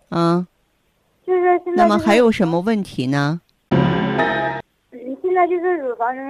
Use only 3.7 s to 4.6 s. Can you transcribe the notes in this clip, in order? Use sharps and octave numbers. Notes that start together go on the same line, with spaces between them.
F#1 C#2 F3 F#3 C4
A#4 E5 G#5 G6 A6 A#6